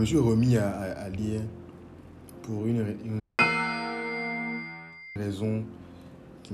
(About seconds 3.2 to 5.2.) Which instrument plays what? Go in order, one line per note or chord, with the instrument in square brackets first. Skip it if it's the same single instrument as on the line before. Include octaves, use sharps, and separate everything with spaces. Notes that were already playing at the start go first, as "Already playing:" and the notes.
[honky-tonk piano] E2 E6 F#6 [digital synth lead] A#3 [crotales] C7 [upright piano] D#7